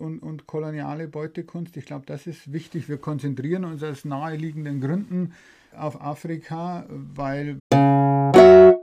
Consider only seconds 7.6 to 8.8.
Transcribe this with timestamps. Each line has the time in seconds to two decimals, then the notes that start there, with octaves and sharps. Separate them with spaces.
7.72 C#3
8.34 F#3 F#4 E5